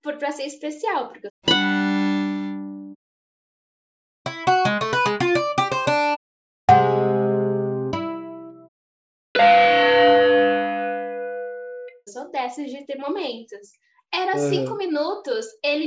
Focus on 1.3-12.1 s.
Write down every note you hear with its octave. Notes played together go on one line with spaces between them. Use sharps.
G3 D4 F#5 B5
E4
F#4
G#3
A3
B4
G#3
F4
D5
G4
C5
D4
C3 G#3 F#5
E4
B4 F5